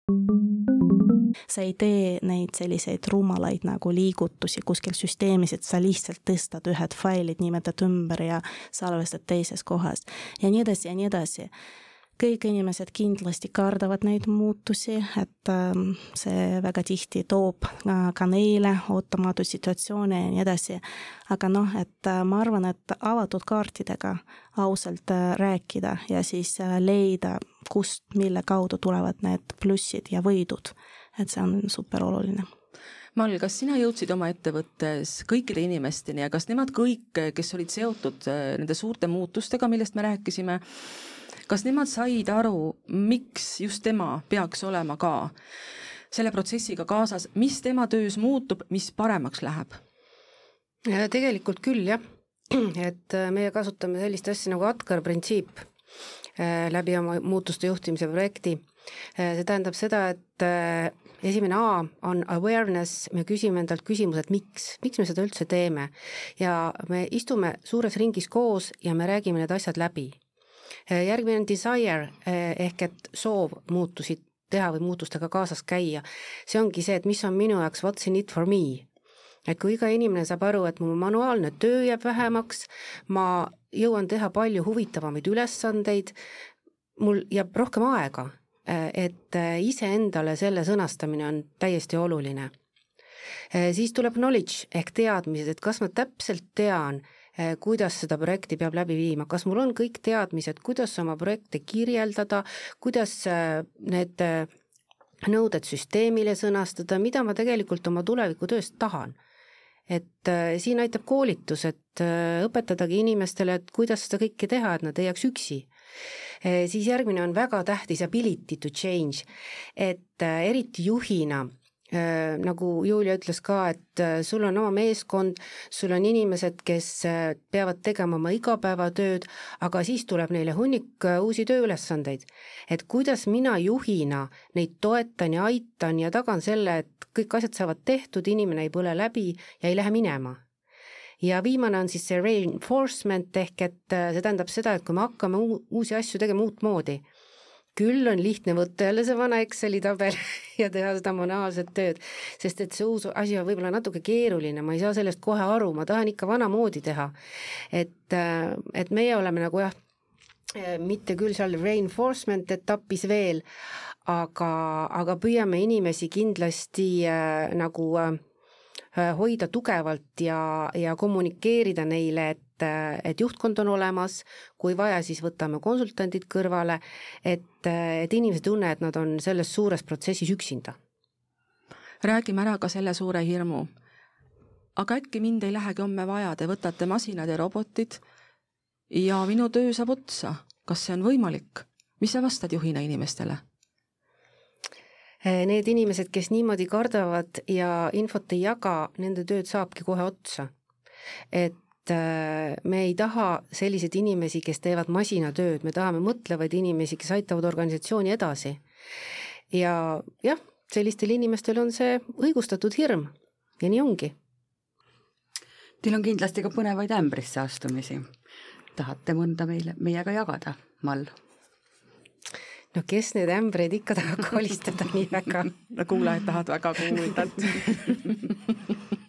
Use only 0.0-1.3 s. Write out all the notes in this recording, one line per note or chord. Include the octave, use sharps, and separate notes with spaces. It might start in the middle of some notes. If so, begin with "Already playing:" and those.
G3
G#3
C4
F3
G3
G#3
A#3